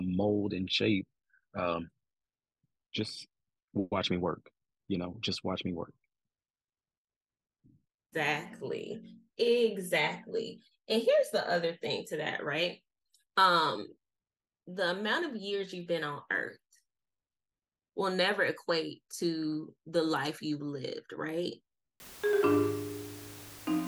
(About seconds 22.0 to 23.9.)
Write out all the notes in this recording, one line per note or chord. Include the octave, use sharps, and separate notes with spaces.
G#4
G4
G#2 D#3 D4 F4
F3 C4 D#4